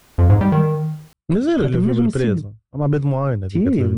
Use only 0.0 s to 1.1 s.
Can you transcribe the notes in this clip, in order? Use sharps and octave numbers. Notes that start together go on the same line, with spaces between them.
F2
G#2
G3
D#3